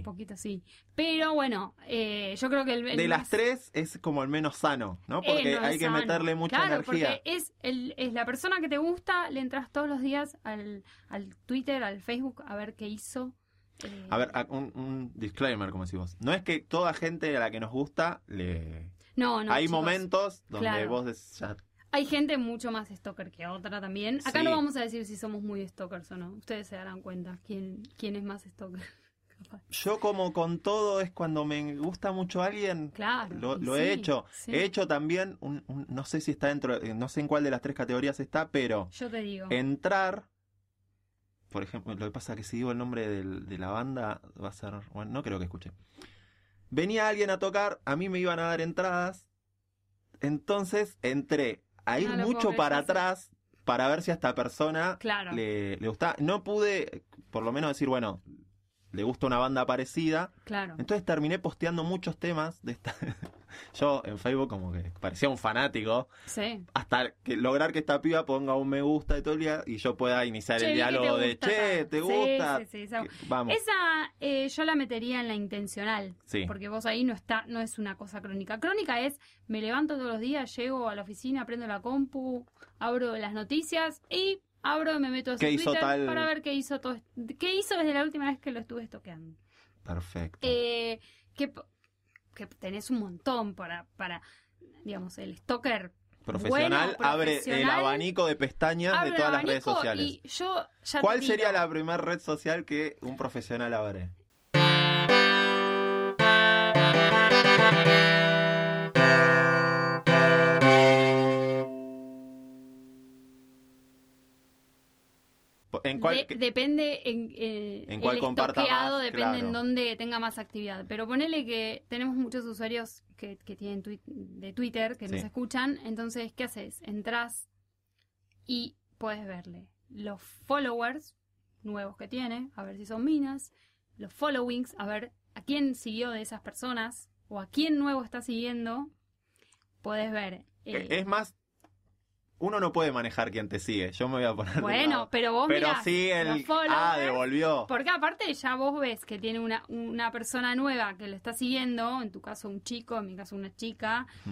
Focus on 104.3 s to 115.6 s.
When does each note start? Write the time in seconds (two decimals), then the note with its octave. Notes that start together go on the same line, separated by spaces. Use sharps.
104.54 D3 F3
105.09 G3 B3
106.19 F3 A3
106.75 D3 F3
106.93 E3 G3
107.11 F3 A3
107.30 G3 B3
107.44 G3 B3
107.58 F3 A3
107.71 E3 G3
107.85 E3 G3
108.95 C3 E3
110.07 C3 E3
110.61 C3